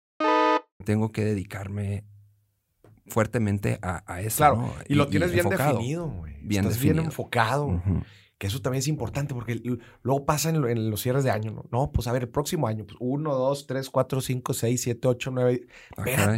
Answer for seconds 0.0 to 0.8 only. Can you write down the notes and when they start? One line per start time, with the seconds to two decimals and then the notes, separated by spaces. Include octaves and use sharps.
0.20 D#4
0.24 A4
0.28 B4